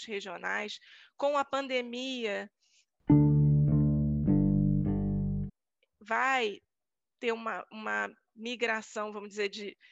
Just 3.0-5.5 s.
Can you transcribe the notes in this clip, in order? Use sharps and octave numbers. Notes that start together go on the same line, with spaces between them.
D2 D3 D4
D2 D3
G1 G2 D3
G1 G2 D3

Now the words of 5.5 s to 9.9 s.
vai ter uma, uma migração, vamos dizer, de,